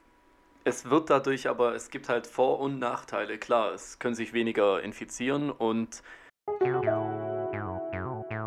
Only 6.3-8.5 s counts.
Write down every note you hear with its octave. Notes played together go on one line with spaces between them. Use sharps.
G#4
F#4
C3
F#4
A2 E4
G#2
F#2
F#2
C3
A2
A2